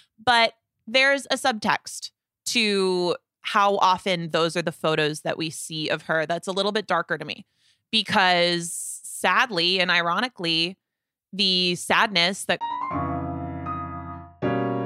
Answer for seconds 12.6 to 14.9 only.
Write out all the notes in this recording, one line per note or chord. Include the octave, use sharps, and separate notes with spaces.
A#5
B5
C6
F2 C#3 E3 C#6
D#6
B2 G3 A#3 C#4